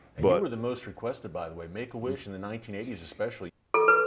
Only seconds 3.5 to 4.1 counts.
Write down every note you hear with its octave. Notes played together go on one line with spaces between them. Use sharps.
A4
B4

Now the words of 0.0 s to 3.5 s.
And but you were the most requested, by the way. Make a Wish in the 1980s, especially.